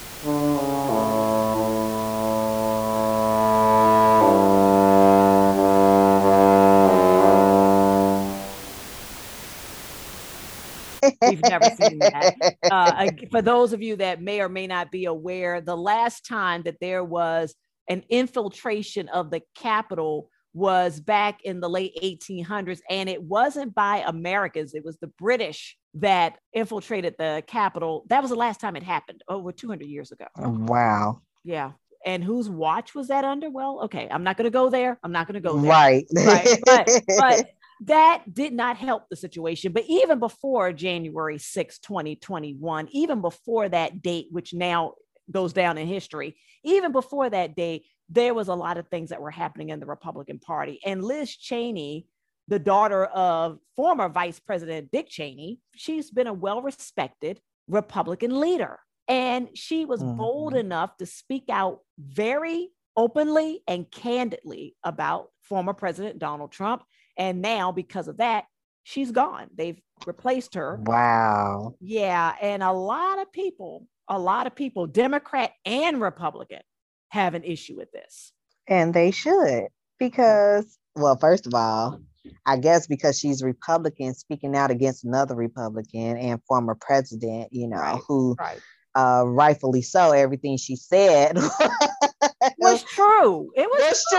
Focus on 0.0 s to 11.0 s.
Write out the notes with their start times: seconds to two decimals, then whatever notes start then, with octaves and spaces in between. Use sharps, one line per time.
0.24 D3
0.56 C#3
0.89 A2
1.56 A2
4.21 G2
5.54 G2
6.20 G2
6.86 F#2
7.19 G2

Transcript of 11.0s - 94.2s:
We've never seen that. uh, for those of you that may or may not be aware, the last time that there was an infiltration of the Capitol was back in the late 1800s, and it wasn't by Americans, it was the British that infiltrated the Capitol. That was the last time it happened, over 200 years ago. Oh, wow. Yeah. And whose watch was that under? Well, okay, I'm not going to go there. I'm not going to go there Right. right but but that did not help the situation but even before january 6 2021 even before that date which now goes down in history even before that date there was a lot of things that were happening in the republican party and liz cheney the daughter of former Vice President Dick Cheney. She's been a well respected Republican leader. And she was mm-hmm. bold enough to speak out very openly and candidly about former President Donald Trump. And now, because of that, she's gone. They've replaced her. Wow. Yeah. And a lot of people, a lot of people, Democrat and Republican, have an issue with this. And they should, because, well, first of all, I guess because she's Republican speaking out against another Republican and former president, you know, right, who right. Uh, rightfully so, everything she said was true. It was, true.